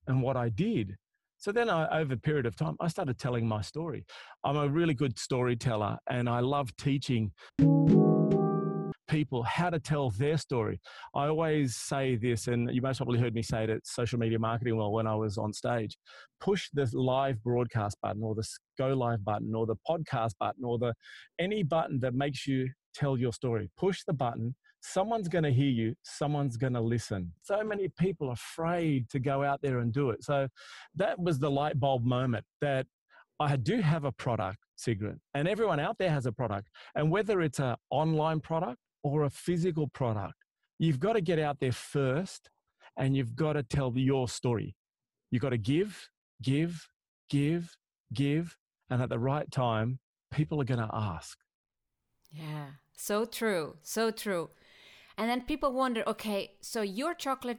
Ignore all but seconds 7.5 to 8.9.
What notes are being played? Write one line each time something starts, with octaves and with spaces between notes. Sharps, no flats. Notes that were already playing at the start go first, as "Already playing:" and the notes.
D#3 C#4
E3 G#3 F#4
G4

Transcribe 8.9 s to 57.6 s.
people how to tell their story. I always say this, and you most probably heard me say it at Social Media Marketing World when I was on stage push the live broadcast button or the go live button or the podcast button or the any button that makes you tell your story. Push the button someone's going to hear you, someone's going to listen. So many people are afraid to go out there and do it. So that was the light bulb moment that I do have a product, Sigrid, and everyone out there has a product. And whether it's an online product or a physical product, you've got to get out there first and you've got to tell your story. You've got to give, give, give, give. And at the right time, people are going to ask. Yeah, so true. So true. And then people wonder okay, so you're Chocolate